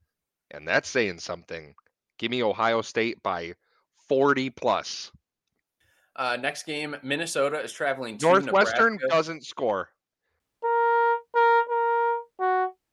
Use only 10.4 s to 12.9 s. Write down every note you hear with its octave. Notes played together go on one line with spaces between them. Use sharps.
A#4
A#4
A#4
F#4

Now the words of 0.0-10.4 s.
And that's saying something. Give me Ohio State by 40 plus. Uh, next game, Minnesota is traveling to Northwestern Nebraska. doesn't score.